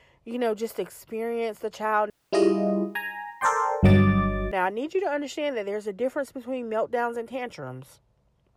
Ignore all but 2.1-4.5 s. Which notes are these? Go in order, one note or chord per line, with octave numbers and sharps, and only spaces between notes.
G3 E4 F4 G#4 D#5
G#5 A#5
A4 A#4 C5 D5 G5 C6
G1 G2 F#3 D#5 D6 A6